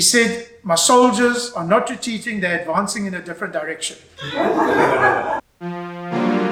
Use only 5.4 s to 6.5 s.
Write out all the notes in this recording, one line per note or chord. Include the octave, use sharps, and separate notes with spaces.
F3
D3 F#3 G3 A#3 F4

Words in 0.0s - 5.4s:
said, My soldiers are not retreating, they're advancing in a different direction.